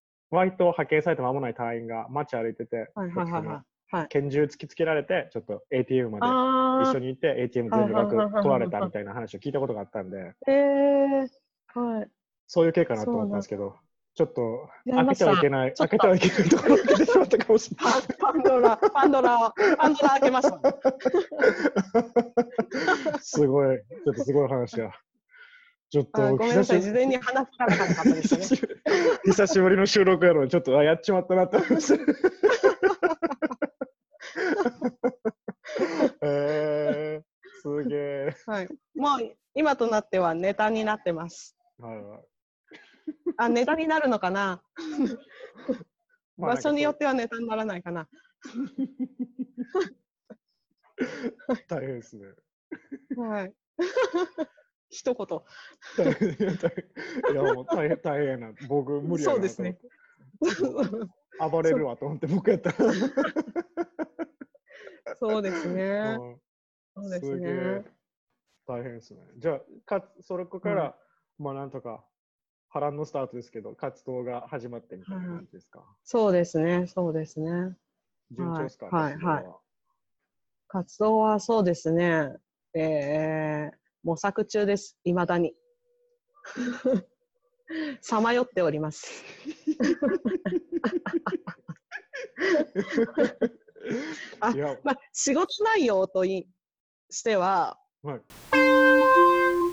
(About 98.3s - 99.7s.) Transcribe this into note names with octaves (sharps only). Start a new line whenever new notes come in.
D4 C5
F4